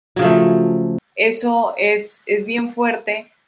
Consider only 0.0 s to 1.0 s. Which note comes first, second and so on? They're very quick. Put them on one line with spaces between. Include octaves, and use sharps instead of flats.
F#3 C#3 F3 A3